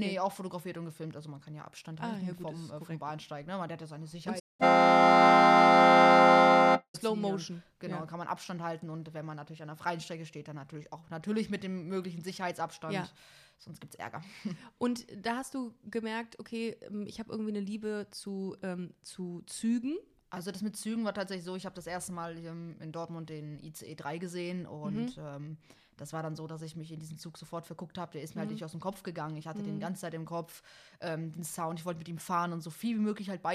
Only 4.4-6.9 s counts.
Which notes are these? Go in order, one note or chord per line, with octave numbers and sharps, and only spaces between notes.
F3 G#3 C4 F5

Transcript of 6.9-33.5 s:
Slow Motion, Genau, ja. kann man Abstand halten. Und wenn man natürlich an der freien Strecke steht, dann natürlich auch natürlich mit dem möglichen Sicherheitsabstand. Ja. Sonst gibt es Ärger. Und da hast du gemerkt, okay, ähm, ich habe irgendwie eine Liebe zu, ähm, zu Zügen. Also das mit Zügen war tatsächlich so, ich habe das erste Mal ähm, in Dortmund den ICE 3 gesehen und Mhm. ähm, das war dann so, dass ich mich in diesen Zug sofort verguckt habe. Der ist mir Mhm. halt nicht aus dem Kopf gegangen. Ich hatte den die ganze Zeit im Kopf, ähm, den Sound, ich wollte mit ihm fahren und so viel wie möglich halt bei